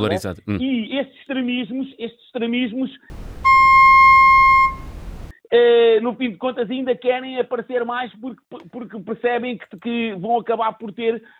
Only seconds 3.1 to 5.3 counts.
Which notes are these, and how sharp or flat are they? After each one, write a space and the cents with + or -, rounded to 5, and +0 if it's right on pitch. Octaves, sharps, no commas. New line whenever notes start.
C6 +35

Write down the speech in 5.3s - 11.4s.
eh, no fim de contas, ainda querem aparecer mais porque, porque percebem que, que vão acabar por ter,